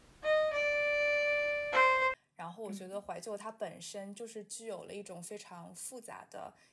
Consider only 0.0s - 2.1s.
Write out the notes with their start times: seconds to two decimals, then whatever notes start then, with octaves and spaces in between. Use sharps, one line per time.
0.23 D#5
0.53 D5
1.73 C5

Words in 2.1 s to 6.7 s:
然后我觉得怀旧它本身就是具有了一种非常复杂的。